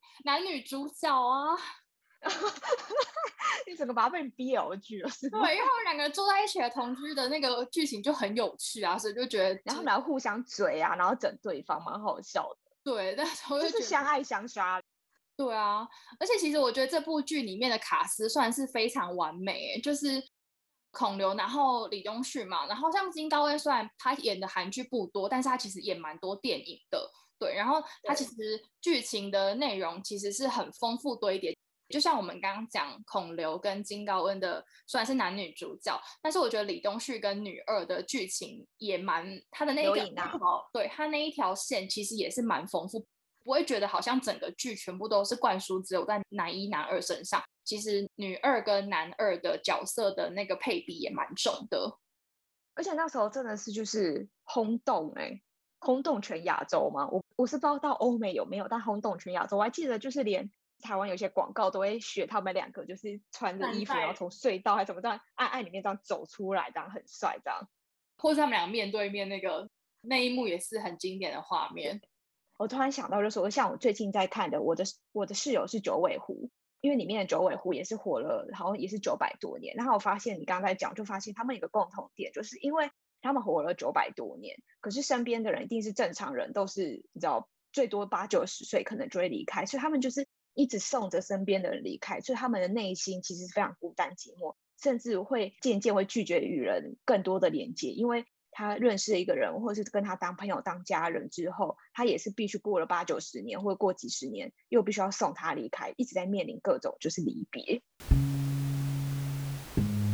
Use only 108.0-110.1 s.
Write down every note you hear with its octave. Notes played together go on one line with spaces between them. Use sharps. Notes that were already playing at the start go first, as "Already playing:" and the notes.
C#3
G#2